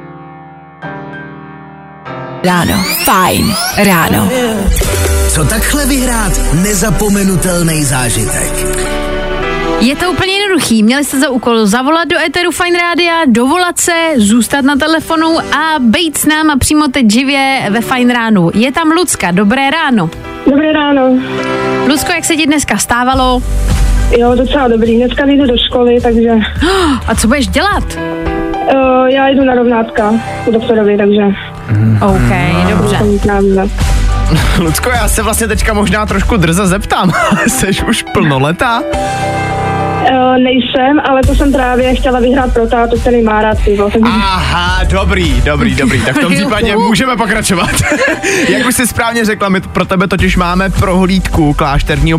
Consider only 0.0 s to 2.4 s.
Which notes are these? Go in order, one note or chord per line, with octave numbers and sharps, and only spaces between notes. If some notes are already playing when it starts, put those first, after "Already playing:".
Already playing: D#2 C#3 F3
D#2 C#3 G3 G6
G6
C#2 C3 F3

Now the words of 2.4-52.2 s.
ráno. Fajn ráno. Co takhle vyhrát nezapomenutelný zážitek? Je to úplně jednoduchý. Měli jste za úkol zavolat do Eteru Fine Rádia, dovolat se, zůstat na telefonu a být s náma přímo teď živě ve Fine ránu. Je tam Lucka, dobré ráno. Dobré ráno. Lucko, jak se ti dneska stávalo? Jo, docela dobrý. Dneska jdu do školy, takže A co budeš dělat? uh, já jdu na rovnátka u doktorovi, takže OK, dobře. Lucko, já se vlastně teďka možná trošku drze zeptám. Jseš už plnoletá? Uh, nejsem, ale to jsem právě chtěla vyhrát pro tátu, který má rád pivo. Aha, dobrý, dobrý, dobrý. Tak v tom případě můžeme pokračovat. Jak už jsi správně řekla, my pro tebe totiž máme prohlídku klášterního